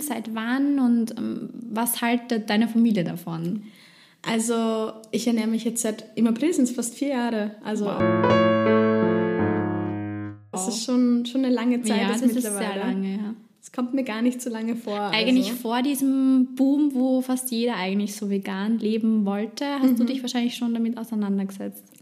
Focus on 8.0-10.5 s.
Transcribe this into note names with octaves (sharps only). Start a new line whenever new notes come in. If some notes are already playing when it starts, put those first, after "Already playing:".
Already playing: A2 F3 C#5
B4
A2 C#5
A3
F3
G#2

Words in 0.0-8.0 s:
Seit wann? Und ähm, was haltet deine Familie davon? Also ich ernähre mich jetzt seit im April sind es fast vier Jahre. Also Wow.